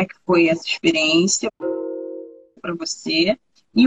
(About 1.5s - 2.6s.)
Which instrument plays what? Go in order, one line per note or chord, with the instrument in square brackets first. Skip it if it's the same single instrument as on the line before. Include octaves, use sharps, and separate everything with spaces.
[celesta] E4 F#4 A#4 C5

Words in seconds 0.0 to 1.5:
que foi essa experiência